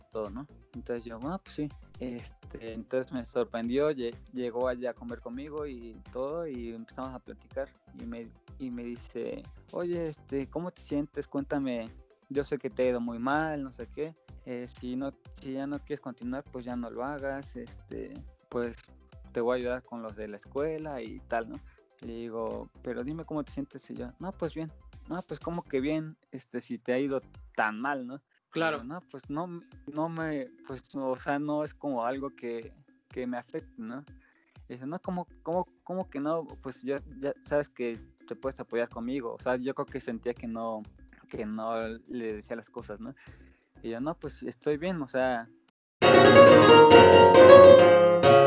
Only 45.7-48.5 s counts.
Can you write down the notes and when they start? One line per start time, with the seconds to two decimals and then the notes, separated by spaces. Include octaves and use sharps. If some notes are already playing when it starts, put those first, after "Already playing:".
46.02 D#2 C#3 F3 F#4
46.14 F#4
46.25 G#4
46.35 C#5
46.46 F2 C5
46.51 D#3
46.62 G#4
46.68 A#4
46.90 F#2 C#3 F3 A#4
47.12 A#4
47.34 F#2 F3 C5
47.49 C#5
47.64 C5
47.78 G#2 F3
48.23 C#3 F3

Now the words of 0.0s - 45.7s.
y todo, ¿no? Entonces yo, bueno, pues sí. Este, entonces me sorprendió, llegó allá a comer conmigo y todo y empezamos a platicar y me, y me dice, oye, este, ¿cómo te sientes? Cuéntame, yo sé que te ha ido muy mal, no sé qué. Eh, si, no, si ya no quieres continuar, pues ya no lo hagas, este, pues te voy a ayudar con los de la escuela y tal, ¿no? Le digo, pero dime cómo te sientes y yo, no, pues bien, no, pues como que bien, este, si te ha ido tan mal, ¿no? Claro. no, pues no, no me, pues, o sea, no es como algo que, que me afecte, ¿no? Y dice, no, ¿cómo, cómo, cómo que no? Pues ya, ya sabes que te puedes apoyar conmigo. O sea, yo creo que sentía que no, que no le decía las cosas, ¿no? Y yo, no, pues estoy bien, o sea,